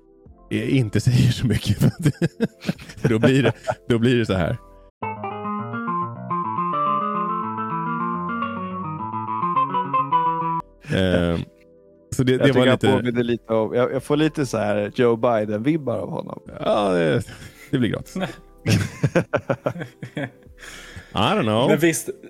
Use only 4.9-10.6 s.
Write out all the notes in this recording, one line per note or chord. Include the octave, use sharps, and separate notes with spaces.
G#2 A4
G#2
G4
G#2 G#4
G#3
A#2
A#3
F3
A#2
B1
F3
A2
F3
D3 D5
G#3
G#3
F3
A3
A2
A3
E3
A#3
F3
F2
A#3
G2 C#5
F#3
G2
D#3
A2
A2
A2
F3
C#3 C5
F#3 B4
C#3
C5
C#3
E3 B4
E3
E3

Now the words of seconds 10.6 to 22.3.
Eh, så det, jag det var lite... lite av, jag, jag, får lite så här Joe Biden-vibbar av honom. Ja, det, det blir gratis. I don't know. Men visst...